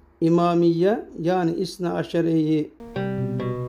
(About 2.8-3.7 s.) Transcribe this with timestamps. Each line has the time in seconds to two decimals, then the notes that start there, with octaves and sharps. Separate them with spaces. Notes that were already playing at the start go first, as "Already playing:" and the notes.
Already playing: A#3
2.96 C3 G3
3.18 B2
3.40 B2